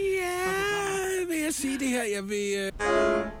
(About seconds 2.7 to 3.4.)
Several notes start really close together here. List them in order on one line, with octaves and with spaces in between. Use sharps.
G#3 C#4 F4 E4 A3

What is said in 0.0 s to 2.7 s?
Ja, vil jeg sige det her. Jeg vil,